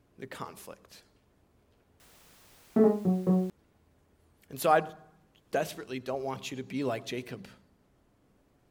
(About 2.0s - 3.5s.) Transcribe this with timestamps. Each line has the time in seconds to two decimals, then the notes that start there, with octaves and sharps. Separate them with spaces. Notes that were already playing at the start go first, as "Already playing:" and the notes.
2.76 A3
2.84 G#3
3.05 F#3
3.27 F#3